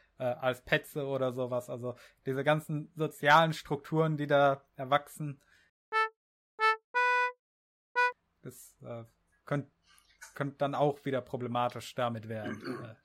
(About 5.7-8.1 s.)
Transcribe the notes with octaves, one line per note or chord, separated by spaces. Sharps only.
A4
A4
B4
B4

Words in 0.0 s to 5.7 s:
äh, als Petze oder sowas. Also diese ganzen sozialen Strukturen, die da erwachsen,